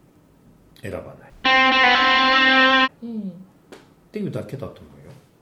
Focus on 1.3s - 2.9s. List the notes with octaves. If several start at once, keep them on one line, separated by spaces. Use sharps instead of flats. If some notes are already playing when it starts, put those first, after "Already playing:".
C4
C4
B3
C4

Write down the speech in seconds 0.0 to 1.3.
選ばない。